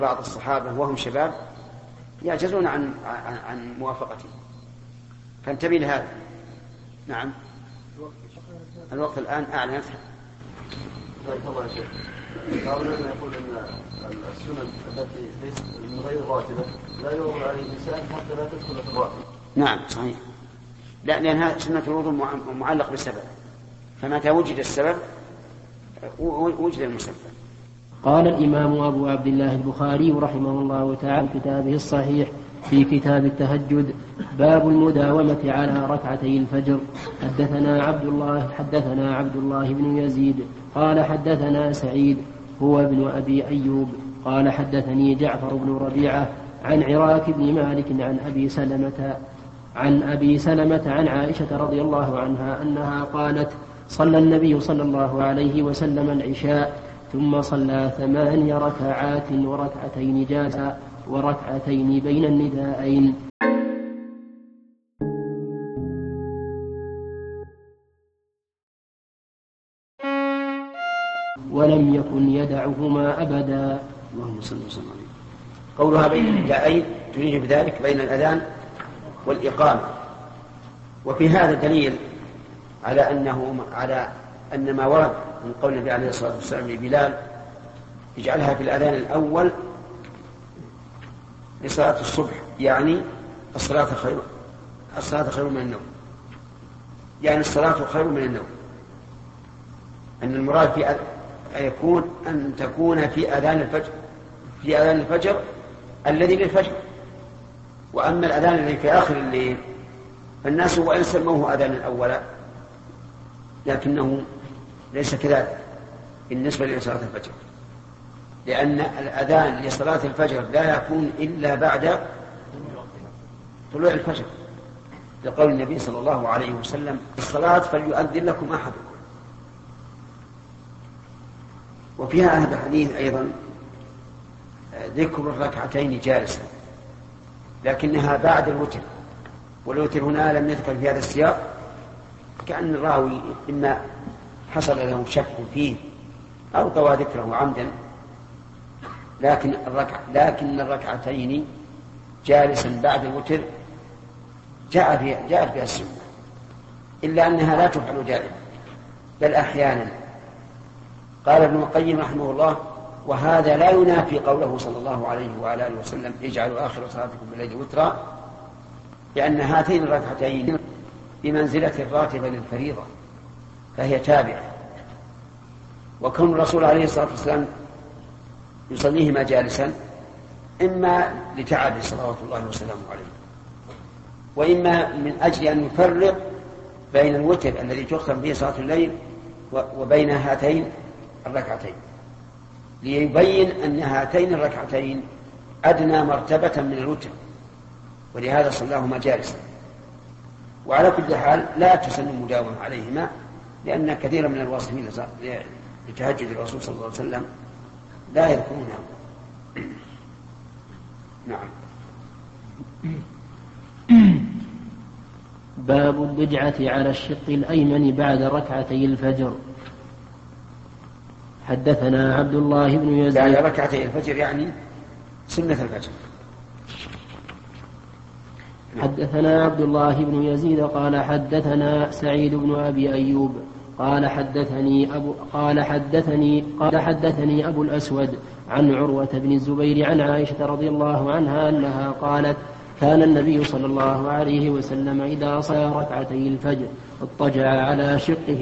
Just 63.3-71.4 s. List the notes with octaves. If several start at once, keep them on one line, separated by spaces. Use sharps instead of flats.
A#3 C4 D#4 A4 C5 C#5
D3 D#3 A3 G#4
E2 C3
C#4
F5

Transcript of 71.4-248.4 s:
ولم يكن يدعهما أبدا. اللهم صل وسلم قولها بين النداءين تريد بذلك بين الأذان والإقامة. وفي هذا دليل على أنه على أن ما ورد من قول النبي عليه الصلاة والسلام لبلال اجعلها في الأذان الأول لصلاة الصبح يعني الصلاة خير. الصلاة خير من النوم. يعني الصلاة خير من النوم. أن المراد في يكون أن تكون في أذان الفجر. في أذان الفجر الذي للفجر وأما الأذان الذي في آخر الليل فالناس وإن سموه أذانا أولا لكنه ليس كذلك بالنسبة لصلاة الفجر. لأن الأذان لصلاة الفجر لا يكون إلا بعد طلوع الفجر. لقول النبي صلى الله عليه وسلم الصلاة فليؤذن لكم أحدكم. وفي هذا الحديث أيضا ذكر الركعتين جالسا لكنها بعد الوتر والوتر هنا لم يذكر في هذا السياق كأن الراوي إما حصل له شك فيه أو طوى ذكره عمدا لكن الركع لكن الركعتين جالسا بعد الوتر جاء جاءت بها السنة. إلا أنها لا تفعل دائما بل أحيانا. قال ابن القيم رحمه الله وهذا لا ينافي قوله صلى الله عليه وعلى آله وسلم اجعلوا آخر صلاتكم بالليل وترا لأن هاتين الركعتين بمنزلة الراتبة للفريضة فهي تابعة. وكون الرسول عليه الصلاة والسلام يصليهما جالسا إما لتعب صلوات الله وسلامه عليه وإما من أجل أن يفرق بين الوتر الذي تختم به صلاة الليل وبين هاتين الركعتين ليبين أن هاتين الركعتين أدنى مرتبة من الوتر ولهذا صلاهما جالسا. وعلى كل حال لا تسن المداومة عليهما لأن كثيرا من الواصفين لتهجد الرسول صلى الله عليه وسلم لا يذكرونه. نعم. باب البدعة على الشق الأيمن بعد ركعتي الفجر. حدثنا عبد الله بن يزيد. بعد ركعتي الفجر يعني سنة الفجر. حدثنا عبد الله بن يزيد قال حدثنا سعيد بن أبي أيوب قال حدثني أبو قال حدثني قال حدثني أبو الأسود عن عروة بن الزبير عن عائشة رضي الله عنها أنها قالت كان النبي صلى الله عليه وسلم إذا صلى ركعتي الفجر اضطجع على شقه